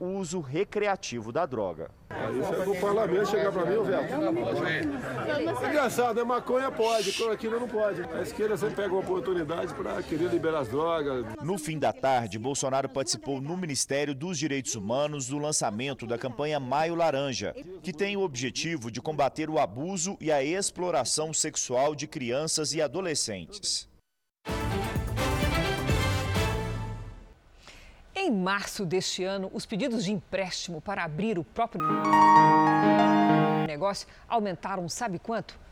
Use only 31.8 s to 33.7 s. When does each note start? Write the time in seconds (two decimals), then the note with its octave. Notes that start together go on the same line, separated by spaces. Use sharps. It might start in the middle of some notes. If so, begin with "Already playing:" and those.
Already playing: D#3 D#6
31.89 G#3 D#4
32.05 C#6
32.13 A#5
32.21 C#6
32.36 D#3 A#5
32.67 G#5
32.83 G#3 D#4
32.99 F5
33.29 D#3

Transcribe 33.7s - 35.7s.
negócio aumentaram, sabe quanto?